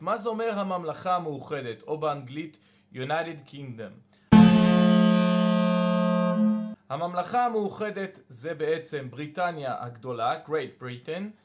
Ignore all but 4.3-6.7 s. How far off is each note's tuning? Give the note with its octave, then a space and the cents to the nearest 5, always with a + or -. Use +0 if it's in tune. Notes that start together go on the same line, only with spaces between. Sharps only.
F3 +35 A3 -35